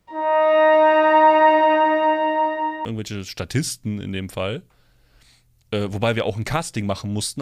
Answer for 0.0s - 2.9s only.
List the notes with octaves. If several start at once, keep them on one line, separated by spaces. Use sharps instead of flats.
D#4 A#5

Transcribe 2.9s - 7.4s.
irgendwelche Statisten in dem Fall. Äh, wobei wir auch ein Casting machen mussten.